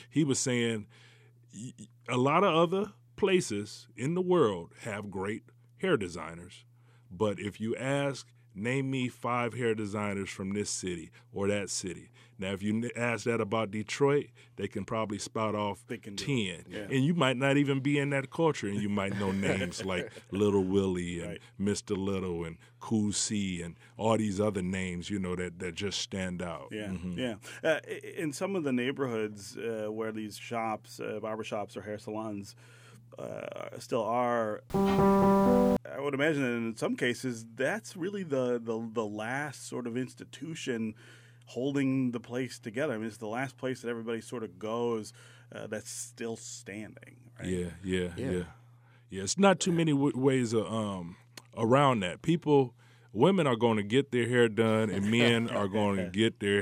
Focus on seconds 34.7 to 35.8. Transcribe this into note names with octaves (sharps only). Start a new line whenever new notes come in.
G3
G3
G3
B3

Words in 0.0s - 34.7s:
he was saying a lot of other places in the world have great hair designers, but if you ask name me five hair designers from this city or that city. Now, if you ask that about Detroit, they can probably spout off ten, yeah. and you might not even be in that culture, and you might know names like Little Willie and right. Mr. Little and Cool C and all these other names, you know, that that just stand out. Yeah, mm-hmm. yeah. Uh, in some of the neighborhoods uh, where these shops, uh, barber shops or hair salons uh, still are.